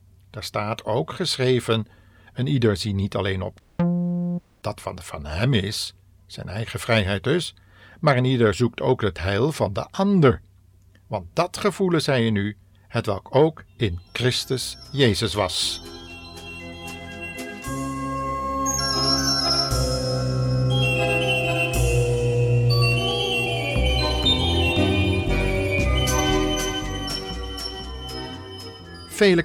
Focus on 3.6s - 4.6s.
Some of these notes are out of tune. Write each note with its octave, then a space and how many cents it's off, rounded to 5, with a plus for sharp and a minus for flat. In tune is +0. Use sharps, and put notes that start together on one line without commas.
F3 +5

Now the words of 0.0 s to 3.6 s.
Daar staat ook geschreven: en ieder zie niet alleen op